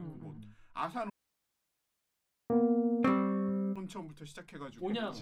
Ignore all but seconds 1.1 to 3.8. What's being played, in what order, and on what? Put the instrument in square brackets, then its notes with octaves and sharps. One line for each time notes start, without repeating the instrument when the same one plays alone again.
[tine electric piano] A#3 B3
[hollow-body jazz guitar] G3 C4 [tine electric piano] C#6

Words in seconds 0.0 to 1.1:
음, 뭐 음. 아산